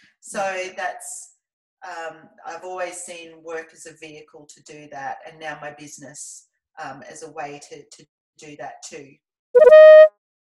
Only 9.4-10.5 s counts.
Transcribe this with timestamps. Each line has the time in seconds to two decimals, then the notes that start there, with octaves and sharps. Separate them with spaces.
9.55 B4
9.60 D#5
9.65 B4
9.70 D#5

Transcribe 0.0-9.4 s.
So that's um, I've always seen work as a vehicle to do that, and now my business um, as a way to, to do that too.